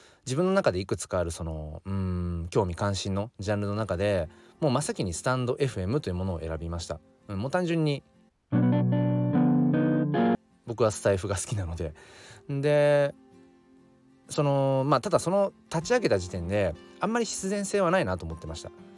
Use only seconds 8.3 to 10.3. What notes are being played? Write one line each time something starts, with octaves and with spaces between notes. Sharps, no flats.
B2 F#3 B3 D4
B3
D4
D4
D3 F3 B3
B3 D#4
F#3 A#3 F4 G#4